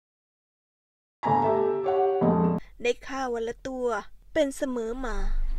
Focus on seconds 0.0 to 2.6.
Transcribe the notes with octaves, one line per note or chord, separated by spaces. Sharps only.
G1 A3 G#5 A#5
G4 A4 E5
G4 C#5 F#5
A#1 F2 G#3 A3 D#5